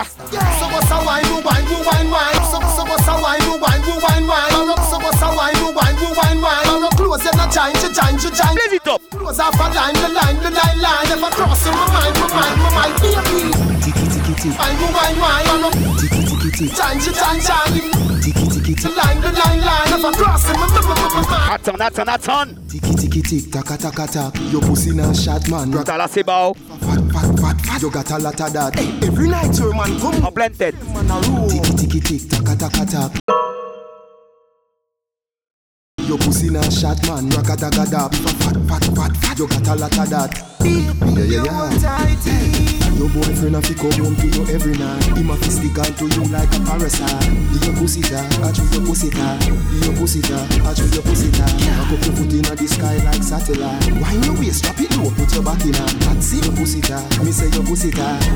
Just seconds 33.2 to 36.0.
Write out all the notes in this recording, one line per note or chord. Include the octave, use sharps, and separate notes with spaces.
A#4 B4 D#5 B5 C#6